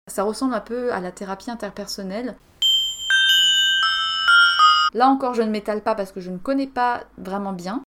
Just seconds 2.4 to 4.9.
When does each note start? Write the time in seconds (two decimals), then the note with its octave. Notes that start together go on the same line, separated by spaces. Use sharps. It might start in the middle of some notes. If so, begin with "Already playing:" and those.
2.62 G7
3.10 G6
3.29 F#7
3.83 E6
4.28 F6
4.59 D#6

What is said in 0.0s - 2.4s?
Ça ressemble un peu à la thérapie interpersonnelle.